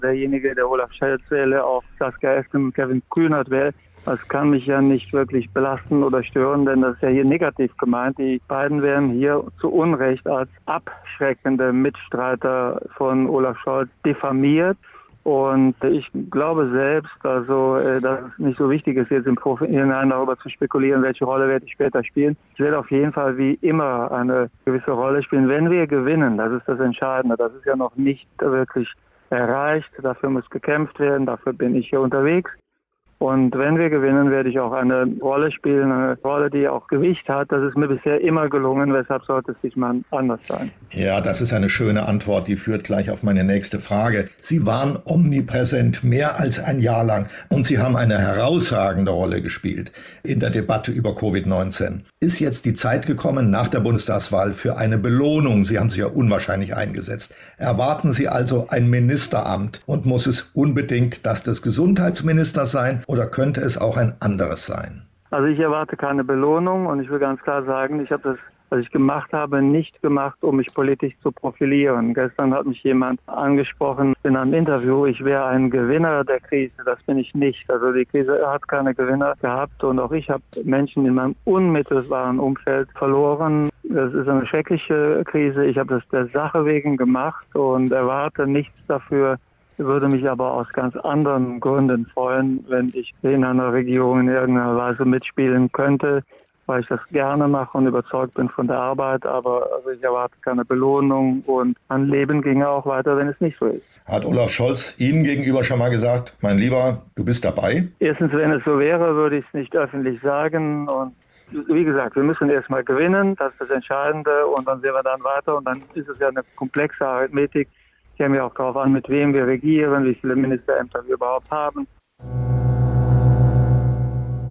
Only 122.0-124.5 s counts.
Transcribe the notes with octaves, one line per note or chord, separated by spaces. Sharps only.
C2 B2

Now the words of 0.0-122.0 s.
derjenige, der Olaf Scholz wähle, auf Saskia Esken und Kevin Kühnert wählt, das kann mich ja nicht wirklich belasten oder stören, denn das ist ja hier negativ gemeint. Die beiden werden hier zu Unrecht als abschreckende Mitstreiter von Olaf Scholz diffamiert. Und ich glaube selbst, also, äh, dass es nicht so wichtig ist, jetzt im Vorhinein darüber zu spekulieren, welche Rolle werde ich später spielen. Ich werde auf jeden Fall wie immer eine gewisse Rolle spielen, wenn wir gewinnen. Das ist das Entscheidende. Das ist ja noch nicht wirklich erreicht. Dafür muss gekämpft werden. Dafür bin ich hier unterwegs. Und wenn wir gewinnen, werde ich auch eine Rolle spielen, eine Rolle, die auch Gewicht hat. Das ist mir bisher immer gelungen, weshalb sollte es diesmal anders sein. Ja, das ist eine schöne Antwort, die führt gleich auf meine nächste Frage. Sie waren omnipräsent mehr als ein Jahr lang und Sie haben eine herausragende Rolle gespielt in der Debatte über Covid-19. Ist jetzt die Zeit gekommen nach der Bundestagswahl für eine Belohnung? Sie haben sich ja unwahrscheinlich eingesetzt. Erwarten Sie also ein Ministeramt und muss es unbedingt das des Gesundheitsministers sein? Oder könnte es auch ein anderes sein? Also ich erwarte keine Belohnung und ich will ganz klar sagen, ich habe das, was ich gemacht habe, nicht gemacht, um mich politisch zu profilieren. Gestern hat mich jemand angesprochen in einem Interview, ich wäre ein Gewinner der Krise. Das bin ich nicht. Also die Krise hat keine Gewinner gehabt und auch ich habe Menschen in meinem unmittelbaren Umfeld verloren. Das ist eine schreckliche Krise. Ich habe das der Sache wegen gemacht und erwarte nichts dafür, würde mich aber aus ganz anderen Gründen freuen, wenn ich in einer Regierung in irgendeiner Weise mitspielen könnte, weil ich das gerne mache und überzeugt bin von der Arbeit, aber also ich erwarte keine Belohnung und mein Leben ginge auch weiter, wenn es nicht so ist. Hat Olaf Scholz Ihnen gegenüber schon mal gesagt, mein Lieber, du bist dabei? Erstens, wenn es so wäre, würde ich es nicht öffentlich sagen. Und wie gesagt, wir müssen erstmal gewinnen, das ist das Entscheidende. Und dann sehen wir dann weiter. Und dann ist es ja eine komplexe Arithmetik, käme ja auch darauf an, mit wem wir regieren, wie viele Ministerämter wir überhaupt haben.